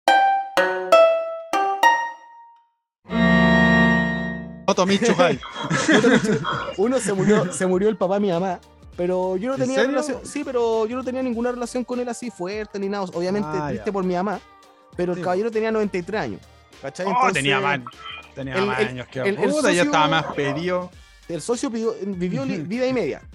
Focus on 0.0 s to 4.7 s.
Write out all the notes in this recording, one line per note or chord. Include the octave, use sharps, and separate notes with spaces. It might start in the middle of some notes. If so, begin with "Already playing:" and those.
G5
F#3
E5
G4
A#5
D2 F3 F#3 A#3 E5 A#6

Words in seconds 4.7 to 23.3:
No tomé. Uno se murió, se murió el papá de mi mamá. Pero yo no ¿En tenía relación. Sí, pero yo no tenía ninguna relación con él así fuerte ni nada. Obviamente Ah, triste ya. por mi mamá. Pero el Sí. caballero tenía 93 años. ¿Cachai? Oh, Entonces, tenía más. Tenía el- más el- años que el- el puta, ya socio- estaba más pedido. El socio vivió vida y media.